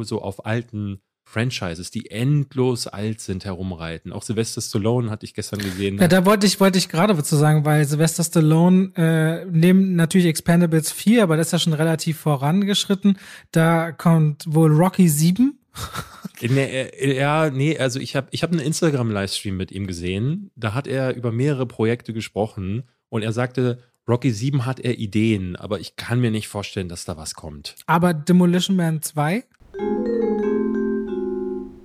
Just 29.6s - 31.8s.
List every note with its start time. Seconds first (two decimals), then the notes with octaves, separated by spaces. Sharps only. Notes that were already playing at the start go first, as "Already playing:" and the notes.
29.74 G4
29.79 G#3 A3 C4 F4 G#4
29.97 B4
30.06 A#4
30.14 A4
30.21 G#3 G#4
30.39 G#4
30.43 A3 C4 F4 G4
30.75 G4
31.06 G#3 C4 F4 F#4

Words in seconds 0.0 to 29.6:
so auf alten Franchises, die endlos alt sind, herumreiten. Auch Sylvester Stallone hatte ich gestern gesehen. Ja, da wollte ich, wollte ich gerade dazu sagen, weil Sylvester Stallone äh, neben natürlich Expendables 4, aber das ist ja schon relativ vorangeschritten. Da kommt wohl Rocky 7. nee, ja, nee, also ich habe ich hab einen Instagram-Livestream mit ihm gesehen. Da hat er über mehrere Projekte gesprochen und er sagte, Rocky 7 hat er Ideen, aber ich kann mir nicht vorstellen, dass da was kommt. Aber Demolition Man 2?